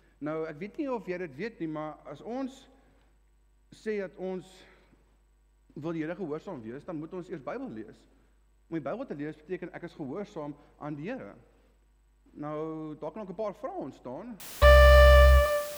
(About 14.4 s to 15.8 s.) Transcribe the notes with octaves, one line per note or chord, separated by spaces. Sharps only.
C2 D5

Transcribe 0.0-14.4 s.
Nou, ek weet nie of jy dit weet nie, maar as ons sê dat ons wil die Here gehoorsaam wees, dan moet ons eers Bybel lees. Om die Bybel te lees beteken ek is gehoorsaam aan die Here. Nou, daar kan ook 'n paar vrae ontstaan.